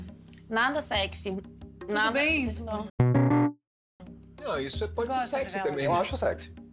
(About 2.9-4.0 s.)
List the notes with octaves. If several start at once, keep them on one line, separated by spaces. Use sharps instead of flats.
B2
B2 C#4
B2 D4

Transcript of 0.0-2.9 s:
Nada sexy. nada, bem?